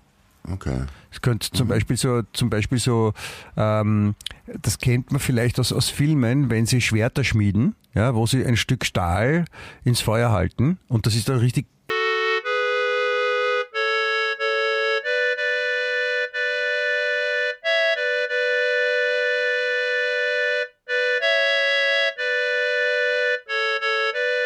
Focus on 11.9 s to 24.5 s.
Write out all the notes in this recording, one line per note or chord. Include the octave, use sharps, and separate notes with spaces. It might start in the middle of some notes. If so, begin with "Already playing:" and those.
Already playing: F#4 A4
G#4 B4
A4 C#5
A4 C#5
B4 D5
B4 D5
B4 D5
C#5 E5
B4 D5
B4 D5
B4 D5
C#5 E5
B4 D5
A4 C#5
A4 C#5
B4 D5